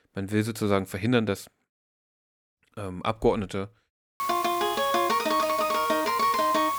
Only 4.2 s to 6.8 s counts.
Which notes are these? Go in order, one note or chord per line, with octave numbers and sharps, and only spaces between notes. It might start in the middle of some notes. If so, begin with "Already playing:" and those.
Already playing: C#6
F4
F4
G#4
C#5
F4
A#4 C#6
D#6
D#4 C#6
D#4 D#6
C#6
D#4 D#6
A#4 C#6
D#4
A#4 C6
A#4 C#6
D#4 C6
D#4 C#6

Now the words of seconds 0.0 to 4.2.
man will sozusagen verhindern, dass ähm, Abgeordnete